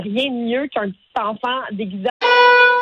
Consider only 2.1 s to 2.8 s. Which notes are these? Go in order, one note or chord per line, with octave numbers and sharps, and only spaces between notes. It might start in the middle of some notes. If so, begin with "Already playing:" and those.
B4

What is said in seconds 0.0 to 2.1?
rien de mieux qu'un petit enfant déguisé